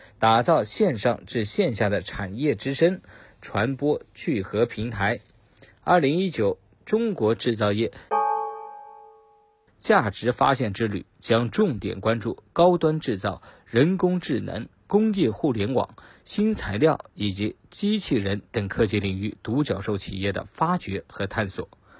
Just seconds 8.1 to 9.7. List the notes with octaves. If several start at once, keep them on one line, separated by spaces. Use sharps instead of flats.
A4 C#5 G#5 A5 C#6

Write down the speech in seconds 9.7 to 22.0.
价值发现之旅将重点关注高端制造。人工智能、工业互联网、新材料以及机器人等科技领域独角兽企业的发掘和探索，